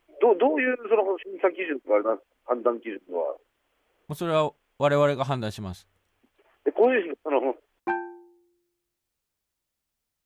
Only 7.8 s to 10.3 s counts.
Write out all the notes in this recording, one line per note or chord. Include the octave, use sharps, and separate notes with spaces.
F4 G5 A5 G6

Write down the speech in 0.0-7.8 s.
どどういうその審査基準とかあれなんです？か判断基準は。もうそれは我々が判断します。で、個人の、その、